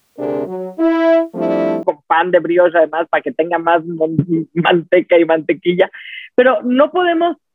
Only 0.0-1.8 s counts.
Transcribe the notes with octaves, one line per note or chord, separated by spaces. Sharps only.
D2 C3 C4 D4 G#4 A#4
F#3
E4
F3 G3 A3 C4 D4 E4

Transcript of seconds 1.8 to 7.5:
Con pan de brioche además, para que tenga más manteca y mantequilla. Pero no podemos,